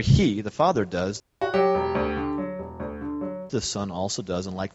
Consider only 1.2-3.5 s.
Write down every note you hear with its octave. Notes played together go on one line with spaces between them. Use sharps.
F#4
F#3 G4
E1
D2
D3
F#3
E1
D2
D3
F#3